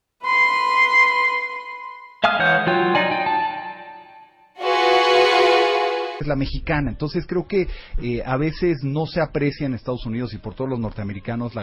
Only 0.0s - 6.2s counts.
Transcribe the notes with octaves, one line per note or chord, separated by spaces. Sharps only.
B4 C6
E5 F5 G#5 D#6 F6
E3 G#3 C#5 F#5 G6
F#3 F4 G5
D#4 D5 G#5
G5
A5
F4 F#4 G#4 B4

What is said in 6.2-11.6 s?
es la mexicana. Entonces creo que eh, a veces no se aprecia en Estados Unidos y por todos los norteamericanos la